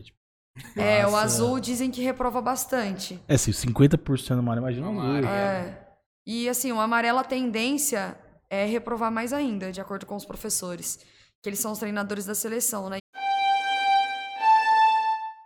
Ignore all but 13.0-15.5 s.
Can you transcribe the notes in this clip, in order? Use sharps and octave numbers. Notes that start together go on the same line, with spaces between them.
G5
A5